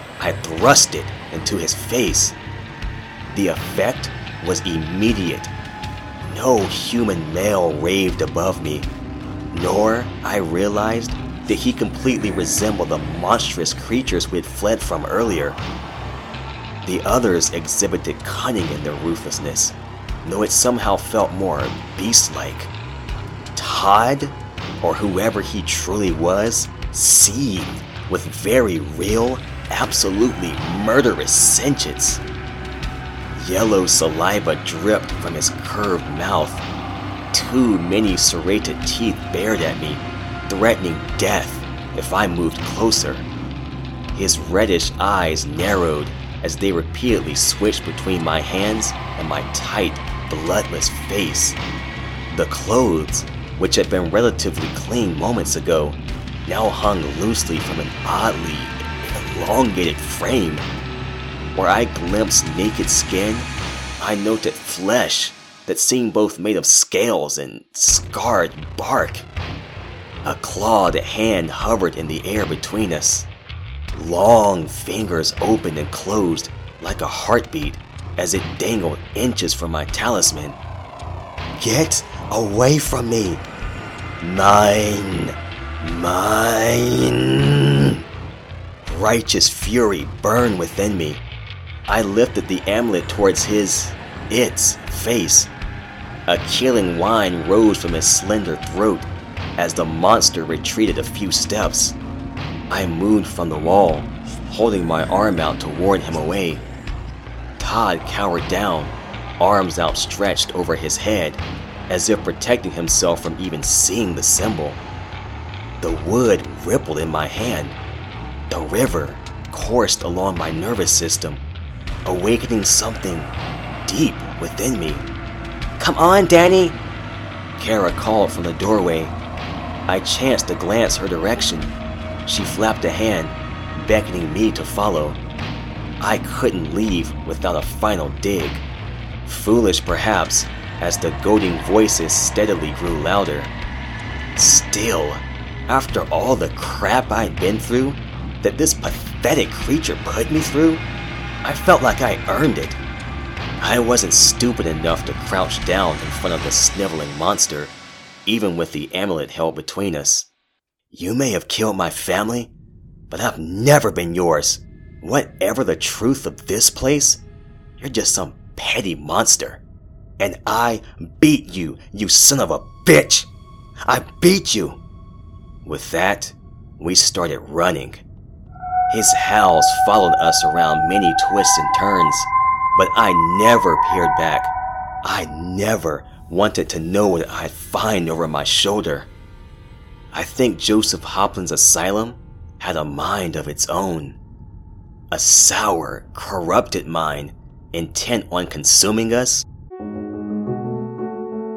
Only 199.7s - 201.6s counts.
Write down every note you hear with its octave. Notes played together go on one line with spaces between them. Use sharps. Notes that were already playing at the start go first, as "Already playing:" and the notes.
Already playing: F#4
G#2
G#2
G#3
G#3
B2 F#4
A3
A3
A3 F#4
A3
A3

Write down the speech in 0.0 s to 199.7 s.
I thrust it into his face. The effect was immediate. No human male raved above me, nor I realized that he completely resembled the monstrous creatures we had fled from earlier. The others exhibited cunning in their ruthlessness, though it somehow felt more beast like. Todd, or whoever he truly was, seethed with very real, absolutely murderous sentience. Yellow saliva dripped from his curved mouth. Too many serrated teeth bared at me, threatening death if I moved closer. His reddish eyes narrowed as they repeatedly switched between my hands and my tight, bloodless face. The clothes, which had been relatively clean moments ago, now hung loosely from an oddly elongated frame. Where I glimpsed naked skin, I noted flesh that seemed both made of scales and scarred bark. A clawed hand hovered in the air between us. Long fingers opened and closed like a heartbeat as it dangled inches from my talisman. Get away from me! Mine! Mine! Righteous fury burned within me. I lifted the amulet towards his, its, face. A killing whine rose from his slender throat as the monster retreated a few steps. I moved from the wall, holding my arm out to warn him away. Todd cowered down, arms outstretched over his head, as if protecting himself from even seeing the symbol. The wood rippled in my hand. The river coursed along my nervous system, awakening something deep within me. Come on, Danny! Kara called from the doorway. I chanced to glance her direction. She flapped a hand, beckoning me to follow. I couldn't leave without a final dig. Foolish, perhaps, as the goading voices steadily grew louder. Still, after all the crap I'd been through, that this pathetic creature put me through, I felt like I earned it. I wasn't stupid enough to crouch down in front of the sniveling monster, even with the amulet held between us. You may have killed my family, but I've never been yours. whatever the truth of this place, you're just some petty monster. And I beat you, you son of a bitch! I beat you! With that, we started running. His howls followed us around many twists and turns, but I never peered back. I never wanted to know what I'd find over my shoulder. I think Joseph Hoplin's asylum had a mind of its own. A sour, corrupted mind intent on consuming us